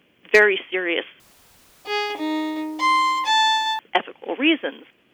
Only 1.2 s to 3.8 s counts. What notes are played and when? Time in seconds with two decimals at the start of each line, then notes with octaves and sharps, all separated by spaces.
1.87 G#4
2.17 D#4
2.80 C6
3.25 A5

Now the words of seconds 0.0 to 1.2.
very serious